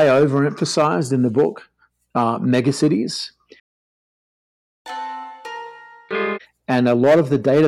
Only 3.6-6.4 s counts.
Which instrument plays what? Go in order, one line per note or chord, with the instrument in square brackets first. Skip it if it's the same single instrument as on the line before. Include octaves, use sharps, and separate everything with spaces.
[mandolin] C4 F#5 A5
[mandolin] A#4 [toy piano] A5
[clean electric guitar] G3 G#3 F4 [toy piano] G4 A4 C5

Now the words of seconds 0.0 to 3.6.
overemphasized in the book uh, megacities